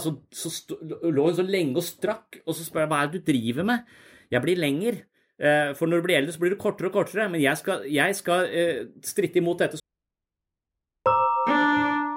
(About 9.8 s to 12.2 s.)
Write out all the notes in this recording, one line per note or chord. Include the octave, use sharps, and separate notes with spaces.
C5 A#5 D6 E6
D4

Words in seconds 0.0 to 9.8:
så, så lå hun så lenge og strakk. Og så spør jeg hva er det du driver med? Jeg blir lenger. Eh, for når du blir eldre, så blir du kortere og kortere. Men jeg skal, jeg skal stritte imot dette.